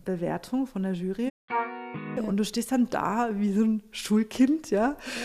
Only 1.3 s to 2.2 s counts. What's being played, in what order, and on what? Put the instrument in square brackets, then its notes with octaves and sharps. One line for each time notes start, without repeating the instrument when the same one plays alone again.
[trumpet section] A#3 [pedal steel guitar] B3 F#4 A#4
[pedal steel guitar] D#3 G#3 B3 F#4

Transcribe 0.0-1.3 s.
Bewertung von der Jury.